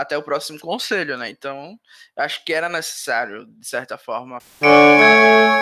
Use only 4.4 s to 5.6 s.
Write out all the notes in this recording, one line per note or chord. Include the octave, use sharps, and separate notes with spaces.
D3 C#5 G#5 C#7 D7
A3 G#6 C#7